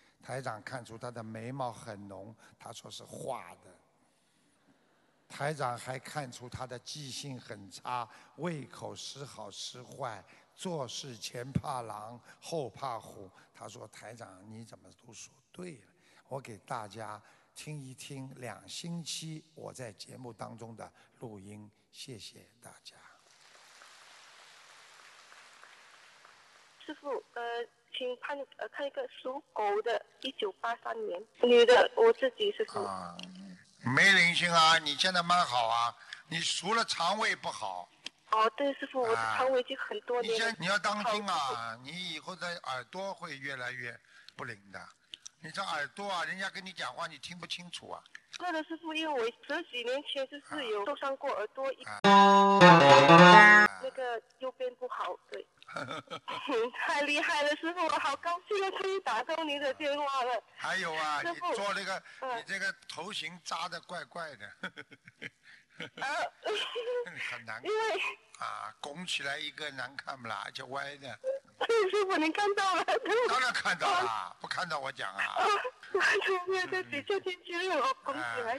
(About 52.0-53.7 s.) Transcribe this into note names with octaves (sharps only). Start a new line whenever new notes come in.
G3
F3
E3
C#3
C3
C#3
E3
F3
G#3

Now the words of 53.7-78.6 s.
那个右边不好，对。太厉害了，师傅，我好高兴啊，可以打通您的电话了。还有啊，你做那个，你这个头型扎的怪怪的。啊，很难。因为啊，拱起来一个难看不啦，而且歪的。师傅，您看到了？当然看到了，不看到我讲啊。对对对，就听清楚了，拱起来。